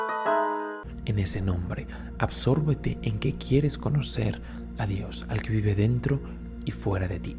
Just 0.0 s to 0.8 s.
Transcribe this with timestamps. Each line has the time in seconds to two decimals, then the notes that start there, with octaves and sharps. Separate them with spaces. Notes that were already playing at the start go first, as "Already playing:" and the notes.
Already playing: A3 B4
0.09 D#5
0.25 G#3 D#4 E5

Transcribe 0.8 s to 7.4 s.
en ese nombre. Absórbete en que quieres conocer a Dios, al que vive dentro y fuera de ti.